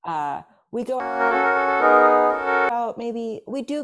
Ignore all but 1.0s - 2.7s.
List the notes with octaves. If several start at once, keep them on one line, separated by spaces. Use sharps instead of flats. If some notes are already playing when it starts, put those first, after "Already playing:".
Already playing: A#3 C#4 F#4
A#4
C#4 F#4 A4
A#4
A4
A4
B3 D#4 G#4 A#4
C#4 F#4 A4 A#4
A#4